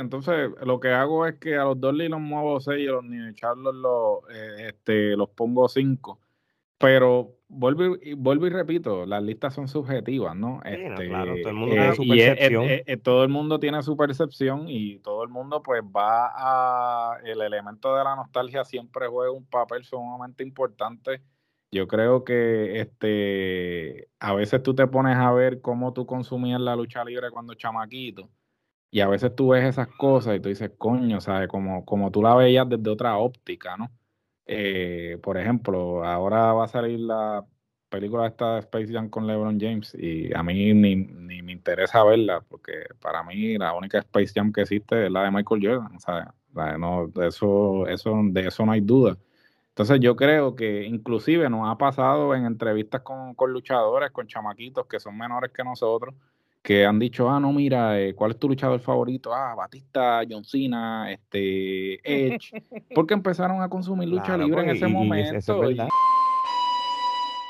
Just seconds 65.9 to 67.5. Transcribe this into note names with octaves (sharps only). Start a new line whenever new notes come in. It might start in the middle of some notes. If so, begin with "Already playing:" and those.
Already playing: C6
B5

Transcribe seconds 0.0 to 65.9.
Entonces, lo que hago es que a los Dolly los muevo 6 y a los New Charles los, eh, este, los pongo 5. Pero vuelvo y, vuelvo y repito, las listas son subjetivas, ¿no? Este, claro, todo el mundo tiene eh, su percepción. Eh, todo el mundo tiene su percepción y todo el mundo pues va a... El elemento de la nostalgia siempre juega un papel sumamente importante yo creo que este a veces tú te pones a ver cómo tú consumías la lucha libre cuando chamaquito y a veces tú ves esas cosas y tú dices, coño, ¿sabes? Como, como tú la veías desde otra óptica, ¿no? Eh, por ejemplo, ahora va a salir la película esta Space Jam con LeBron James y a mí ni, ni, me interesa verla porque para mí la única Space Jam que existe es la de Michael Jordan, ¿sabes? No, de eso, eso, de eso no hay duda. Entonces yo creo que inclusive nos ha pasado en entrevistas con, luchadores, con chamaquitos que son menores que nosotros, que han dicho, ah, no, mira, eh, ¿cuál es tu luchador favorito? Ah, Batista, John Cena, este, Edge, porque empezaron a consumir lucha libre en pues, ese momento